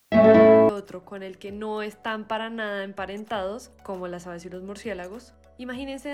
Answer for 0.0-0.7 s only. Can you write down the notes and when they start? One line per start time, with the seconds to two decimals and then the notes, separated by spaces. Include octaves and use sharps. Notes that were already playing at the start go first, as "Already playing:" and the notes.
0.12 A2 A3 C#4 E5
0.24 A4
0.34 E4